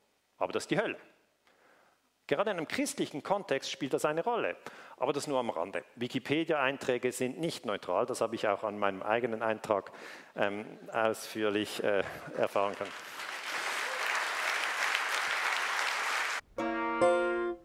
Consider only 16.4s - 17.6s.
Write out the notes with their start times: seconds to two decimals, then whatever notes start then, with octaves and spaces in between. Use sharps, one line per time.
16.58 A#3 E4 C#5
17.01 F4 C5